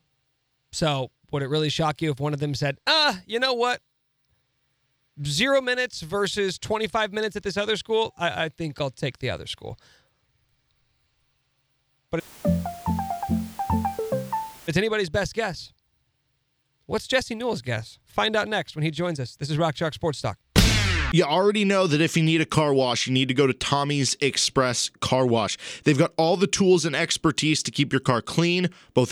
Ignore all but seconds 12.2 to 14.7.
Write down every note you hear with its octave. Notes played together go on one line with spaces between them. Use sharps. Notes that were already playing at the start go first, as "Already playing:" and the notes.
F2 F3 A3 D5
F5
F2 F3 A3 A5
G5
F5
G5
F2 F3 A3
G5
F2 F3 A3 A5
G5
A4
C3 G3 C5
A5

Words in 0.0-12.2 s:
So would it really shock you if one of them said, ah, you know what? Zero minutes versus 25 minutes at this other school? I, I think I'll take the other school. But